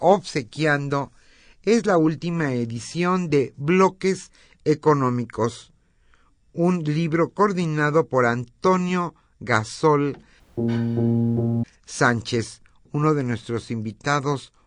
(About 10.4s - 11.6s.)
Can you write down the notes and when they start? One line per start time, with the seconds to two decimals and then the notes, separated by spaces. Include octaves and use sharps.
10.57 A#2
10.97 A#2
11.37 A#2